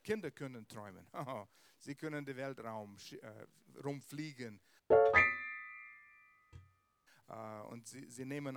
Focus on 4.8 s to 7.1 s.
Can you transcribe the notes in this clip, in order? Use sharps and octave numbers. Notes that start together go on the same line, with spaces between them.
A4 C#5 F5
D#6 A6 B6 C7 D7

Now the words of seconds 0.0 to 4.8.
Kinder können träumen. sie können den Weltraum äh, rumfliegen.